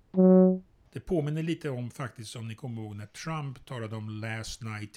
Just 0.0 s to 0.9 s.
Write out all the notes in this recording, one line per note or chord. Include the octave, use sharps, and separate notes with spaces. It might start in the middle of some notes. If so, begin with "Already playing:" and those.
F#3